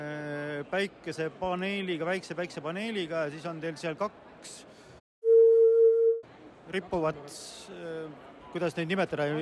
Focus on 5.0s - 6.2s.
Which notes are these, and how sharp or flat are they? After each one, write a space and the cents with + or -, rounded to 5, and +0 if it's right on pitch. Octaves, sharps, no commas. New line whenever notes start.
A#4 -40